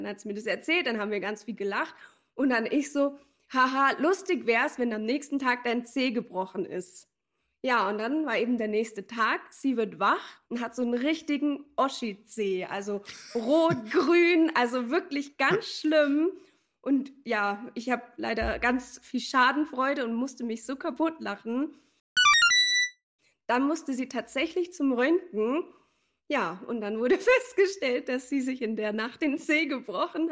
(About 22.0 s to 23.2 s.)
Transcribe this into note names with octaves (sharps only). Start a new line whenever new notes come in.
F#6
D6
A#6
F6
B6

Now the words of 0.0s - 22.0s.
hat sie mir das erzählt, dann haben wir ganz viel gelacht. Und dann ich so, haha, lustig wär's, wenn am nächsten Tag dein Zeh gebrochen ist. Ja, und dann war eben der nächste Tag. Sie wird wach und hat so einen richtigen Oschi-Zeh. Also rot, grün, also wirklich ganz schlimm. Und ja, ich habe leider ganz viel Schadenfreude und musste mich so kaputt lachen.